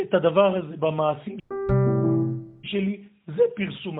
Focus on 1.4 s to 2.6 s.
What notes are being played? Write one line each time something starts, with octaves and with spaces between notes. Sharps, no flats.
G4
C3 G3
A2
E3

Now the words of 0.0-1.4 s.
את הדבר הזה במעשים